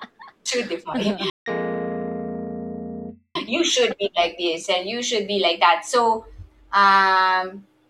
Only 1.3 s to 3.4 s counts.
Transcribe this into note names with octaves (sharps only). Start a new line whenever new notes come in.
F2 G#3 A#3 A#6